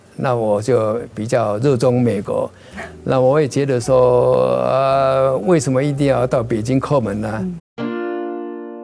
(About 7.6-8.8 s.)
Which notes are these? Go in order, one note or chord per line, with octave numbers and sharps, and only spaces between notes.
A#3 D4 F4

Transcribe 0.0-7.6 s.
那我就比较热衷美国。那我也觉得说，呃，为什么一定要到北京叩门呢？